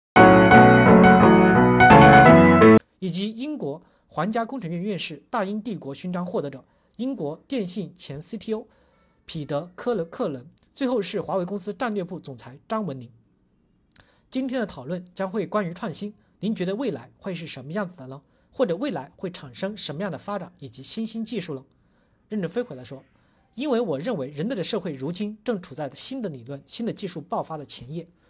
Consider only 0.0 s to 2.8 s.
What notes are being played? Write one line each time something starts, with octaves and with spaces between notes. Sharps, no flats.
B1 A2 F#3 C#4 F#5
B1 B2 A3 C#4 F#5
F#1 F#2 F#3 A3 C#4
F#5
A1 A2 F#3
B1 B2 B3
F#5
C#2 C#3 E3 A3 C#4 A5
F#5
F#5
F#2 E3 B3 E5
A2 A3